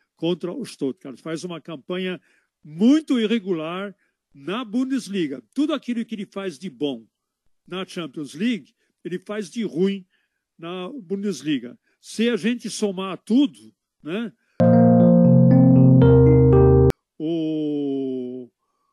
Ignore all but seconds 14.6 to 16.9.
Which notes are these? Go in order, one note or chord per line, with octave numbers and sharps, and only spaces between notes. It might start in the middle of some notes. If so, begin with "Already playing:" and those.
Already playing: A#2 F3 A#3 C5 D#5 F5
A#3
F3
C3
C4
C3
D#2 A#4
D#4
D#2 G4